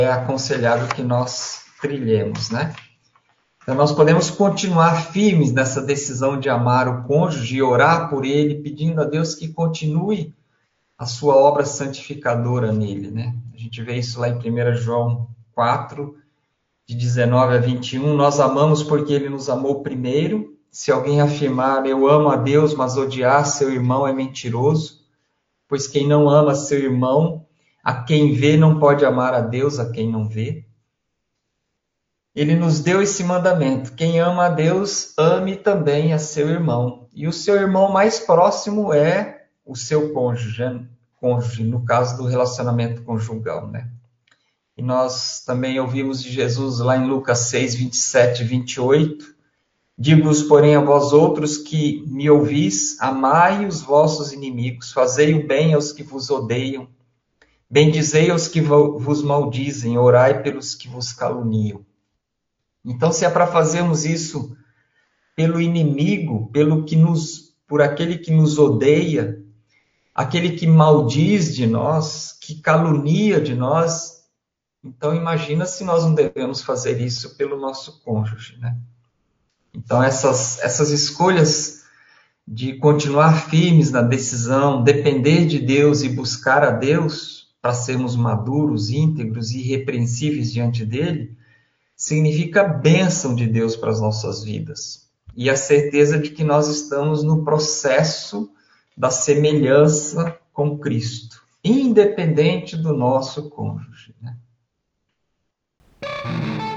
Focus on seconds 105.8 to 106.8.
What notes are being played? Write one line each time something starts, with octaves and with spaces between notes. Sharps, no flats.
C#5 D5
A#2 E3
D#3 A3
A4 A5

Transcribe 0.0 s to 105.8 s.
é aconselhado que nós trilhemos, né? Então, nós podemos continuar firmes nessa decisão de amar o cônjuge e orar por ele, pedindo a Deus que continue a sua obra santificadora nele, né? A gente vê isso lá em 1 João 4, de 19 a 21. Nós amamos porque ele nos amou primeiro se alguém afirmar eu amo a Deus, mas odiar seu irmão é mentiroso, pois quem não ama seu irmão, a quem vê não pode amar a Deus a quem não vê. Ele nos deu esse mandamento: quem ama a Deus, ame também a seu irmão. E o seu irmão mais próximo é o seu cônjuge, cônjuge no caso do relacionamento conjugal, né? E nós também ouvimos de Jesus lá em Lucas 6, 27 e 28, Digo-vos, porém, a vós outros que me ouvis, amai os vossos inimigos, fazei o bem aos que vos odeiam, bendizei aos que vos maldizem, orai pelos que vos caluniam. Então, se é para fazermos isso pelo inimigo, pelo que nos, por aquele que nos odeia, aquele que maldiz de nós, que calunia de nós. Então, imagina se nós não devemos fazer isso pelo nosso cônjuge, né? Então, essas, essas escolhas de continuar firmes na decisão, depender de Deus e buscar a Deus para sermos maduros, íntegros e irrepreensíveis diante dele, significa bênção de Deus para as nossas vidas. E a certeza de que nós estamos no processo da semelhança com Cristo, independente do nosso cônjuge. Né?